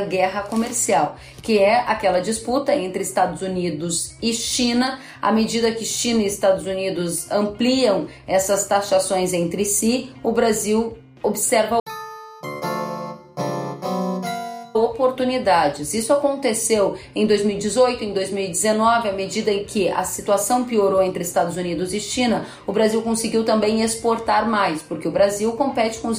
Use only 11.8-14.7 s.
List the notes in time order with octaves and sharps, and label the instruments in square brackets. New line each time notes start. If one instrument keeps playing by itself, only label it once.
[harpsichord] A4 D#6
D2 C6
D2 F3 A3 A4 F5
C#2 F3 G3 D4
F#3 G3 B3 C4
A#3 F5 F#5 B5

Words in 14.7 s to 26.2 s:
oportunidades. Isso aconteceu em 2018, em 2019, à medida em que a situação piorou entre Estados Unidos e China, o Brasil conseguiu também exportar mais, porque o Brasil compete com os